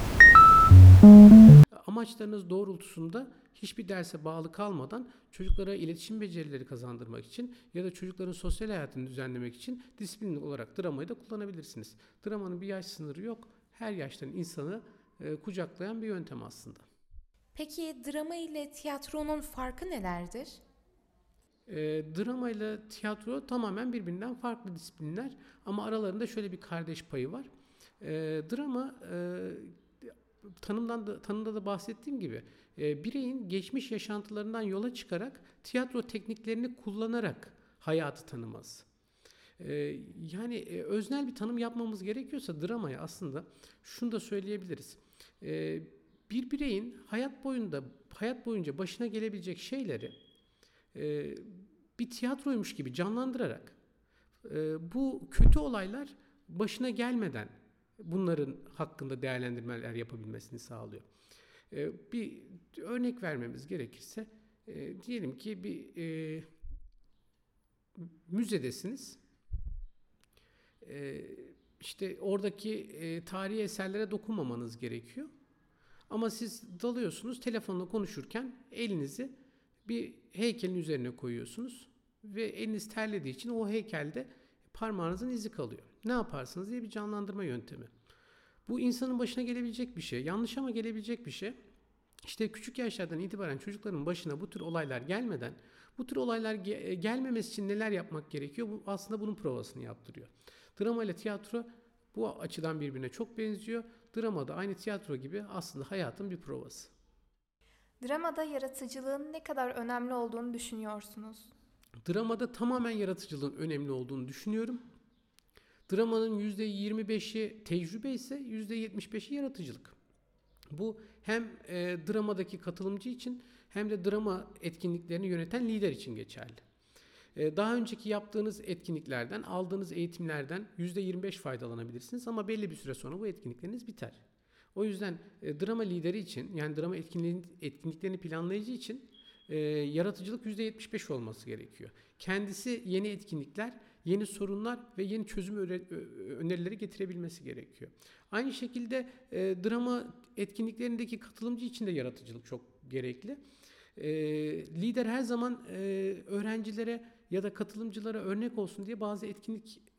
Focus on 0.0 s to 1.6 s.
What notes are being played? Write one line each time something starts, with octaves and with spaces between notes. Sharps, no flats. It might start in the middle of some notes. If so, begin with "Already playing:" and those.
A#6
E6
F#2
G#3
A3
D3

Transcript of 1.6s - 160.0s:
Amaçlarınız doğrultusunda hiçbir derse bağlı kalmadan çocuklara iletişim becerileri kazandırmak için ya da çocukların sosyal hayatını düzenlemek için disiplin olarak dramayı da kullanabilirsiniz. Dramanın bir yaş sınırı yok. Her yaştan insanı e, kucaklayan bir yöntem aslında. Peki drama ile tiyatronun farkı nelerdir? E, drama ile tiyatro tamamen birbirinden farklı disiplinler ama aralarında şöyle bir kardeş payı var. E, drama e, tanımdan da, tanımda da bahsettiğim gibi e, bireyin geçmiş yaşantılarından yola çıkarak tiyatro tekniklerini kullanarak hayatı tanıması. E, yani e, öznel bir tanım yapmamız gerekiyorsa dramaya aslında şunu da söyleyebiliriz. E, bir bireyin hayat boyunda hayat boyunca başına gelebilecek şeyleri e, bir tiyatroymuş gibi canlandırarak e, bu kötü olaylar başına gelmeden bunların hakkında değerlendirmeler yapabilmesini sağlıyor. E, bir örnek vermemiz gerekirse e, diyelim ki bir e, müzedesiniz. E, işte oradaki e, tarihi eserlere dokunmamanız gerekiyor. Ama siz dalıyorsunuz telefonla konuşurken elinizi bir heykelin üzerine koyuyorsunuz ve eliniz terlediği için o heykelde parmağınızın izi kalıyor. Ne yaparsınız diye bir canlandırma yöntemi. Bu insanın başına gelebilecek bir şey. Yanlış ama gelebilecek bir şey. İşte küçük yaşlardan itibaren çocukların başına bu tür olaylar gelmeden, bu tür olaylar ge- gelmemesi için neler yapmak gerekiyor? Bu aslında bunun provasını yaptırıyor. Drama ile tiyatro bu açıdan birbirine çok benziyor. Drama da aynı tiyatro gibi aslında hayatın bir provası. Dramada yaratıcılığın ne kadar önemli olduğunu düşünüyorsunuz. Dramada tamamen yaratıcılığın önemli olduğunu düşünüyorum. Dramanın %25'i tecrübe ise %75'i yaratıcılık. Bu hem e, dramadaki katılımcı için hem de drama etkinliklerini yöneten lider için geçerli. E, daha önceki yaptığınız etkinliklerden, aldığınız eğitimlerden %25 faydalanabilirsiniz ama belli bir süre sonra bu etkinlikleriniz biter. O yüzden e, drama lideri için yani drama etkinliklerini planlayıcı için e, yaratıcılık %75 olması gerekiyor. Kendisi yeni etkinlikler, yeni sorunlar ve yeni çözüm önerileri getirebilmesi gerekiyor. Aynı şekilde drama etkinliklerindeki katılımcı için de yaratıcılık çok gerekli. Lider her zaman öğrencilere ya da katılımcılara örnek olsun diye bazı etkinlik